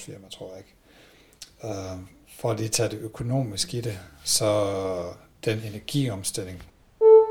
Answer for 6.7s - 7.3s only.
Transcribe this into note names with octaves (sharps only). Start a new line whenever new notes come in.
A4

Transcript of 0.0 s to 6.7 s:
firma, tror jeg ikke. Uh, for at lige tage det økonomisk i det, så den energiomstilling,